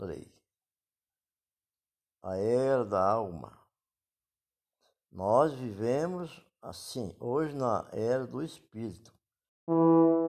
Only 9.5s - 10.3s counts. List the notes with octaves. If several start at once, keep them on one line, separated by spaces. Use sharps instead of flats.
E3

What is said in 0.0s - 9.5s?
lei, a era da alma. Nós vivemos assim, hoje na era do Espírito,